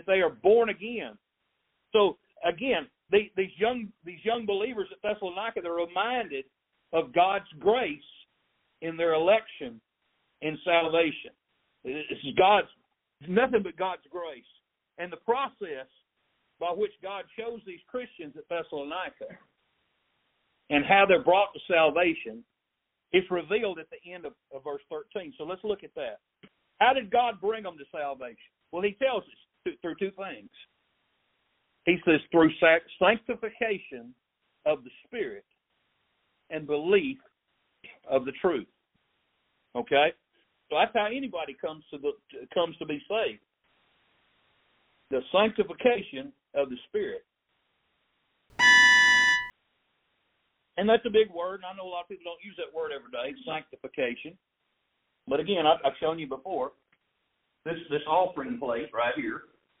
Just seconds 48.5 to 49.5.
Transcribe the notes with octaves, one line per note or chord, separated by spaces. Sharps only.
B5 A6